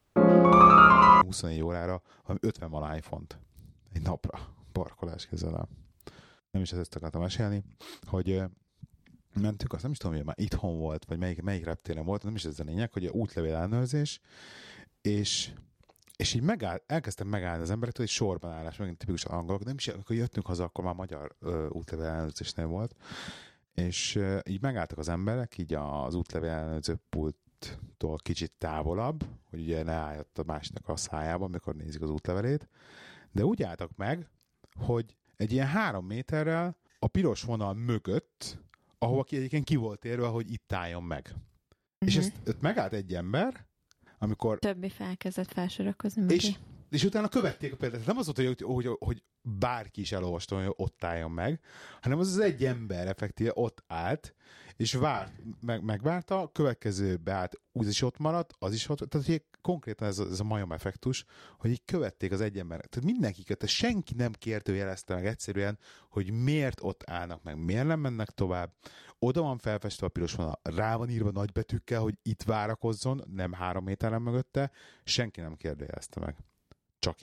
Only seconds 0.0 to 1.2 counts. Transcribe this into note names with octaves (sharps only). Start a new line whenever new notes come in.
F3 G#3 C#4
C#6
D6
D#6
E6
F6
C6
B5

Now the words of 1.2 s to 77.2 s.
24 órára, ami 50 valány font egy napra parkolás kezelem. Nem is ezt akartam mesélni, hogy mentünk, azt nem is tudom, hogy már itthon volt, vagy melyik, melyik reptéren volt, nem is ez a lényeg, hogy a útlevél ellenőrzés, és és így megáll, elkezdtem megállni az emberektől, hogy sorban állás, megint tipikusan angolok, nem is, amikor jöttünk haza, akkor már magyar ö, útlevél ellenőrzésnél volt, és így megálltak az emberek, így az útlevél ellenőrző pulttól kicsit távolabb, hogy ugye ne álljott a másiknak a szájába, amikor nézik az útlevelét, de úgy álltak meg, hogy egy ilyen három méterrel a piros vonal mögött, ahova ki egyébként ki volt érve, hogy itt álljon meg. Uh-huh. És ezt, ezt megállt egy ember, amikor Többi felkezdett felsorakozni és. És utána követték a példát. Nem az volt, hogy, hogy, hogy bárki is elolvasta, hogy ott álljon meg, hanem az az egy ember effektíve ott állt, és várt, meg, megvárta, a következő beállt, úgy is ott maradt, az is ott, tehát hogy konkrétan ez a, ez a majom effektus, hogy így követték az egy ember. Tehát mindenki követte, senki nem kérdőjelezte meg egyszerűen, hogy miért ott állnak meg, miért nem mennek tovább. Oda van felfestve a piros vonal, rá van írva nagybetűkkel, hogy itt várakozzon, nem három méteren mögötte, senki nem kérdőjelezte meg. Csak